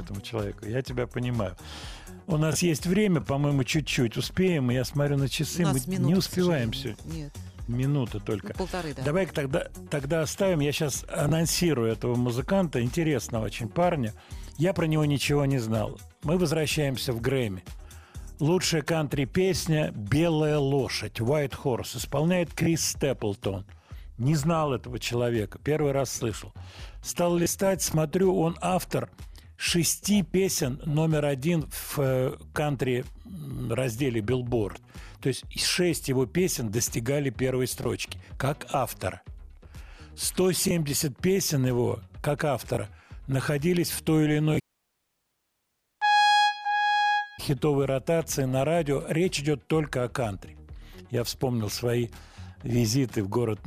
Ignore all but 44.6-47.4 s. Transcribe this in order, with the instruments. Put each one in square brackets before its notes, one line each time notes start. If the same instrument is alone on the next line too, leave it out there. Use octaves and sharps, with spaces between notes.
[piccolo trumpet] G#5
G#5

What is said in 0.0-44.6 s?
этому человеку. Я тебя понимаю. У нас есть время, по-моему, чуть-чуть. Успеем. Я смотрю на часы. Мы не успеваем все. Нет, Минута только. ну, полторы, да. Давай тогда, тогда оставим. Я сейчас анонсирую этого музыканта, интересного очень парня. Я про него ничего не знал. Мы возвращаемся в Грэмми. Лучшая кантри-песня «Белая лошадь» «White Horse» исполняет Крис Степлтон. Не знал этого человека, первый раз слышал. Стал листать, смотрю, он автор шести песен номер один в э, кантри разделе Billboard. То есть шесть его песен достигали первой строчки, как автора. 170 песен его, как автора, находились в той или иной